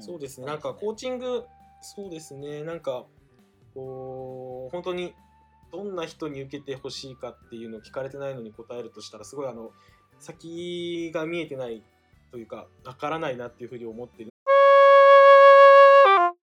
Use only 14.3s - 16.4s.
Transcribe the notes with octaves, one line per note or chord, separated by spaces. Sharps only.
C#5
G4
F4